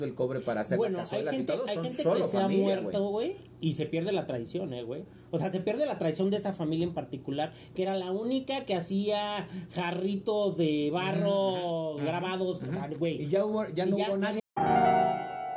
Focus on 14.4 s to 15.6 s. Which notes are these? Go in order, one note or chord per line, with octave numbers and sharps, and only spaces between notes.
C3 D#3 F#3 A#3 G5
F#5
F5
E5 F#5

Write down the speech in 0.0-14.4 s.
el cobre para hacer bueno, las hay cazuelas gente, y todo hay son gente solo familia, güey, y se pierde la tradición, eh, güey. O sea, se pierde la tradición de esa familia en particular, que era la única que hacía jarritos de barro grabados, o sea, güey. Y ya hubo ya no hubo nadie.